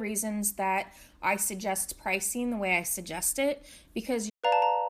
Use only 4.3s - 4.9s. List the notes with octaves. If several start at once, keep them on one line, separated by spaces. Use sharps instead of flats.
B4 D5 F5 A#5
A5
A#5